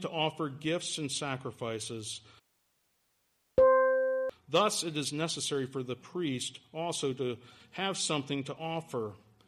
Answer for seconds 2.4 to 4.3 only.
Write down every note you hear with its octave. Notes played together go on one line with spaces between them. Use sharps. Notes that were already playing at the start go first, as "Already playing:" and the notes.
C5